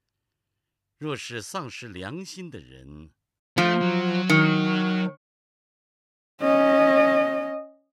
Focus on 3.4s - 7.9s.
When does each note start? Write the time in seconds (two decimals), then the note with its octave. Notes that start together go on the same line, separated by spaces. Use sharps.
3.58 F3 A3
3.82 F#3
4.30 D#3
6.42 C#4 D#5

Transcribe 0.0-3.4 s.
若是丧失良心的人，